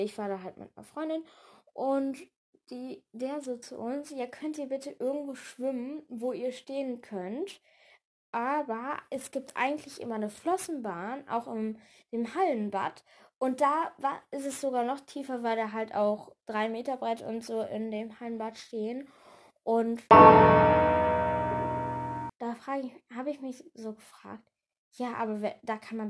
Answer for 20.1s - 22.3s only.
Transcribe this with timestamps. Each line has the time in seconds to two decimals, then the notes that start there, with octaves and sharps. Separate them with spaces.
20.11 B1 E2 G2 A3 D#5 A#5